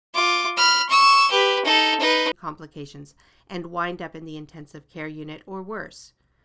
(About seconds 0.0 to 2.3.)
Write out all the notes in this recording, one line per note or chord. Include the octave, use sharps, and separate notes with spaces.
F4 D6
B5 F6
C#6 E6
G4 B4
D#4 A4
D#4 B4